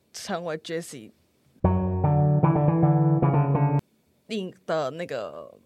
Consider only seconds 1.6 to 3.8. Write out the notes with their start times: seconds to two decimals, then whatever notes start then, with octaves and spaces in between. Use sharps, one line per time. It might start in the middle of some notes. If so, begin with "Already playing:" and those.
1.64 F#2 F#3
2.04 D3
2.43 D3 E3
2.55 D3
2.68 E3
2.83 D3
3.22 C#3 E3
3.33 D3
3.54 D3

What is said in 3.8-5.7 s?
另的那个。